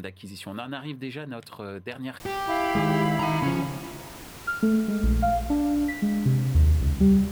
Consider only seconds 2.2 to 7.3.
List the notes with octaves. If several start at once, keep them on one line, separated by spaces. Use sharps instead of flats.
G4
E4 F5 B5
D#3 E3 G#3
D#3 E5 A#5
C#3 F3 C#4
F6
A3
G#3
A#1
F5
D4
B6
G#3
C3
D#2
C#2
G3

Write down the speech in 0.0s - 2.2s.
d'acquisition. On en arrive déjà à notre dernière